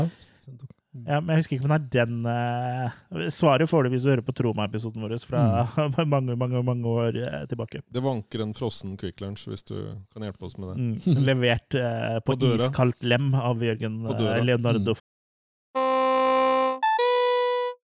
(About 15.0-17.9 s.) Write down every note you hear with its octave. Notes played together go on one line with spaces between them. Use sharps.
C4
A5
B4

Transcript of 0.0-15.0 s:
Ja. Ja, men jeg husker ikke om det er den eh, Svaret får du hvis du hører på Troma-episoden vår fra mange, mange mange år eh, tilbake. Det vanker en frossen Quick Lunch, hvis du kan hjelpe oss med det. Mm. Levert eh, på, På iskaldt lem av Jørgen eh, Leonardo Mm.